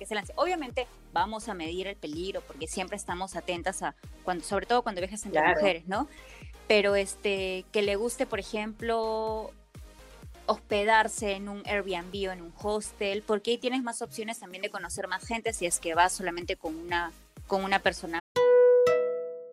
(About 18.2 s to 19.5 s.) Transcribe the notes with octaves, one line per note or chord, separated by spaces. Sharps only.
B4
E5